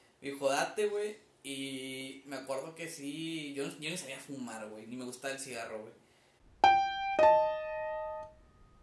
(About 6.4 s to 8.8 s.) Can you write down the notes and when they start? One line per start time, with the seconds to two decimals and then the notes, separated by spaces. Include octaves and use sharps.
6.64 G5
7.19 D#5 A5